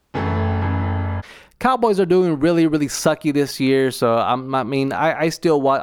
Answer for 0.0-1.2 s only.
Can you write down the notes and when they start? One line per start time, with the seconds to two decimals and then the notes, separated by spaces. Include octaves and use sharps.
0.14 F#1 F#2 E3 A3
0.62 F#1 F#2 E3 A3